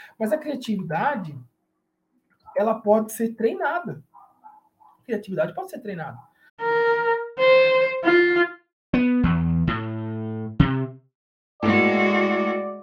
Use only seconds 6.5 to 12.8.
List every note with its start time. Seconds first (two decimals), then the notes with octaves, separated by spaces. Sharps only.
6.62 A#4
7.39 C5
8.04 F4
8.94 B3
9.23 E2
9.67 A2
10.60 C3
11.63 A2 G#3 A#3 F#4 D5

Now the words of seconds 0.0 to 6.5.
Mas a criatividade, ela pode ser treinada. A criatividade pode ser treinada.